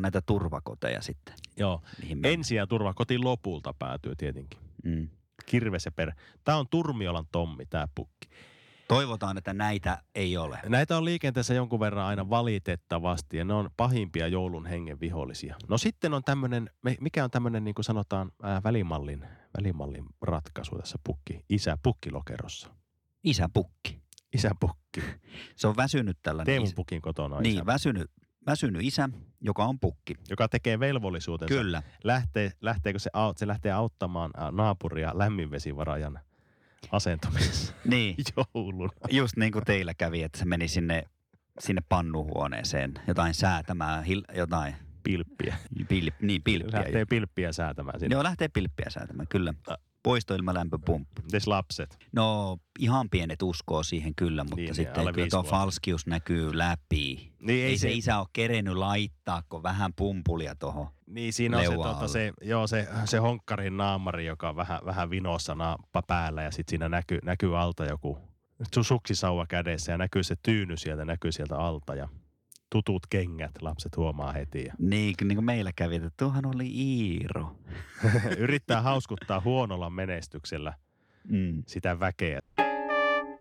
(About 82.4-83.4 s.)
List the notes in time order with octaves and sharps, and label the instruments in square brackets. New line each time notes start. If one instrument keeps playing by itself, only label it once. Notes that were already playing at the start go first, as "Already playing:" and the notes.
[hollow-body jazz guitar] C#4 D4 G#4
[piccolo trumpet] D5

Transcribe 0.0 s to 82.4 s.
näitä turvakoteja sitten. Joo. Ensi ja turva kotiin lopulta päätyy tietenkin. Mm. Kirves ja per. Tämä on Turmiolan Tommi, tämä pukki. Toivotaan, että näitä ei ole. Näitä on liikenteessä jonkun verran aina valitettavasti ja ne on pahimpia joulun hengen vihollisia. No sitten on tämmöinen, mikä on tämmöinen niin kuin sanotaan ää, välimallin, välimallin ratkaisu tässä pukki, isä pukkilokerossa. Isä pukki. Isä pukki. Se on väsynyt tällainen. Teemun isä. pukin kotona on Niin, isä, väsynyt, väsynyt isä, joka on pukki. joka tekee velvollisuutensa. Kyllä. Lähtee, lähteekö se, se lähtee auttamaan naapuria lämminvesivarajan asentumisessa Niin, joulun. just niin kuin teillä kävi, että se meni sinne, sinne pannuhuoneeseen jotain säätämään, hil, jotain Pilppiä. pil, niin, pilppiä. Lähtee pilppiä säätämään sinne. Joo, lähtee pilppiä säätämään, kyllä. Poistoilmalämpöpumppu. Mites lapset? No, ihan pienet uskoo siihen kyllä, mutta Niin, niin, sitten kyllä tuo falskius näkyy läpi. Niin ei ei se se- isä ole kerennyt laittaa, kun vähän pumpulia tuohon. Niin siinä on se, tota, se, joo, se, se honkkarin naamari, joka on vähän, vähän vinossa naappa päällä ja sitten siinä näkyy, näkyy alta joku su- suksisauva kädessä ja näkyy se tyyny sieltä, näkyy sieltä alta ja tutut kengät lapset huomaa heti. Ja Niin, niin kuin meillä kävi, että tuohan oli Iiro. yrittää hauskuttaa huonolla menestyksellä Mm. sitä väkeä